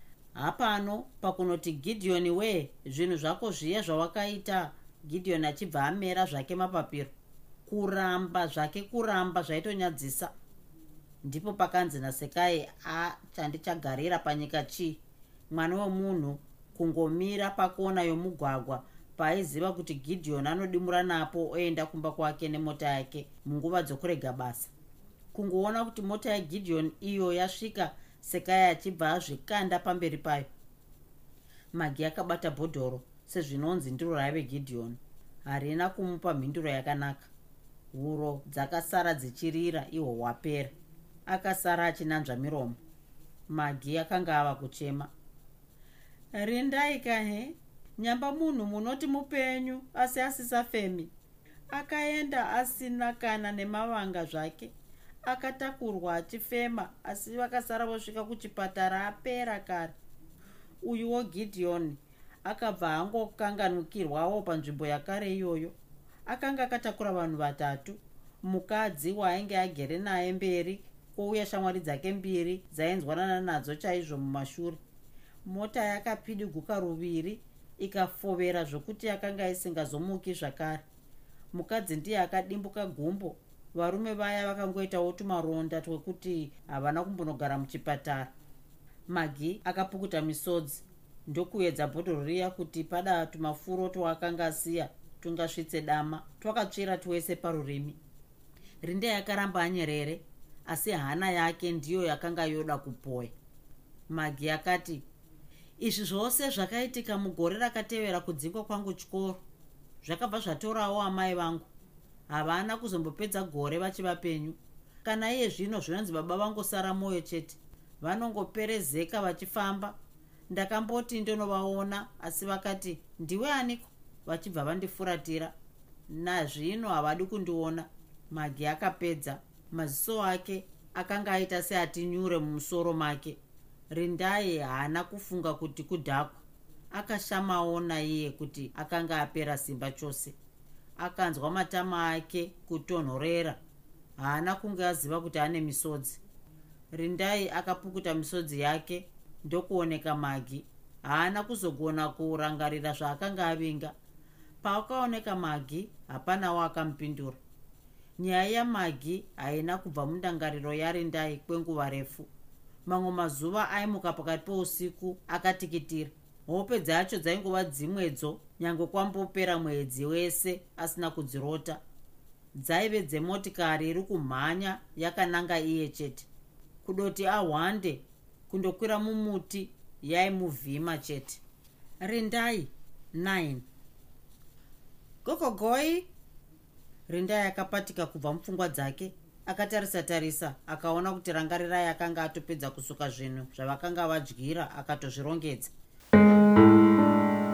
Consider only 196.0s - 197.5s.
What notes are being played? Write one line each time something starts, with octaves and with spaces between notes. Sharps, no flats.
G#3
A2
D4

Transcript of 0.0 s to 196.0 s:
Hapano pakunoti gidheoni wee zvinhu zvako zviya zvawakaita? Gidheoni achibva amera zvake mapapiro. Kuramba zvake kuramba zvaitonyadzisa. Ndipo pakanzi nasekai achandichagarira panyika chii? Mwana wemunhu kungomira pakona yomugwagwa paaiziva kuti gidheoni anodimura napo oenda kumba kwake nemota yake munguva dzokurega basa. Kungoona kuti mota yagidheoni iyo yasvika sekai achibva azvikanda pamberi payo. Magi akabata bhodhoro sezvinonzi ndiro raive gidheoni harina kumupa mhinduro yakanaka. Huro dzakasara dzichirira ihwo hwapera akasara achinanzva miromo. Magi akanga ava kuchema rindai kahe nyamba munhu munoti mupenyu asi asisafemi. Akaenda asina kana nemavanga zvake. Akatakurwa achifema asi vakasara vosvika kuchipatara apera kare. Uyuwo gidheoni akabva angokanganukirwawo panzvimbo yakare iyoyo. Akanga akatakura vanhu vatatu. Mukadzi waainge agere naye mberi kwouya shamwari dzake mbiri dzainzwanana nadzo chaizvo mumashure mota yakapidiguka ruviri ikafovera zvokuti yakanga isingazomuki zvakare. Mukadzi ndiye akadimbuka gumbo. Varume vaya vakangoitawo tumaronda twekuti havana kumbonogara muchipatara. Magi akapukuta misodzi ndokuedza bhodhoro riya kuti pada tumafuro twaakanga asiya tungasvitse dama twakatsvira twese parurimi. Rinde yakaramba anyerere asi hana yake ndiyo yakanga yoda kupoya. Magi akati izvi zvose zvakaitika mugore rakatevera kudzingwa kwangu chikoro zvakabva zvatorawo amai vangu. Havana kuzombopedza gore vachiva penyu. Kana iye zvino zvinonzi baba vangosara mwoyo chete vanongoperezeka vachifamba. Ndakamboti ndonovaona asi vakati ndiwe aniko? Vachibva vandifuratira. Nazvino havadi kundiona. Magi akapedza. Maziso ake akanga aita seati nyure mumusoro make rindai haana kufunga kuti kudhakwa. Akashamawo naiye kuti akanga apera simba chose. Akanzwa matama ake kutonhorera. Haana kunge aziva kuti ane misodzi. Rindai akapukuta misodzi yake ndokuoneka magi. Haana kuzogona kurangarira zvaakanga avinga. Paakaoneka magi hapanawo akamupindura nyaya yamagi haina kubva mundangariro yarindai kwenguva refu mamwe mazuva aimuka pakati pousiku akatikitira. Hope dzacho dzaingova dzimwedzo nyange kwambopera mwedzi wese asina kudzirota. Dzaive dzemotikari iri kumhanya yakananga iye chete. Kudoti ahwande kundokwira mumuti yaimuvhima chete. Rindai 9 gogogoi! Rindai akapatika kubva mupfungwa dzake akatarisa tarisa akaona kuti rangarirai akanga atopedza kusuka zvinhu zvavakanga vadyira akatozvirongedza.